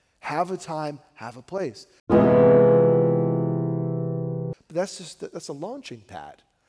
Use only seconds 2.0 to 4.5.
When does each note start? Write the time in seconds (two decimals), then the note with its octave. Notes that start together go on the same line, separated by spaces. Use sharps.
2.10 C3 E3 G#3 B3 F4